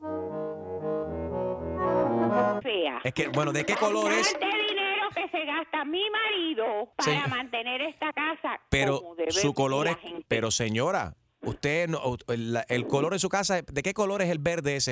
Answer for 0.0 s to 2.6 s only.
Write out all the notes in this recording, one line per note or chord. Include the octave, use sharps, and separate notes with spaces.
F#2 D#4
D#3 G#3
F#2
D#3 G#3
E2
B2 F#3
E2
B2 F#3 F#4
E4
D#4
A#2 C#4
E4
G#3
B3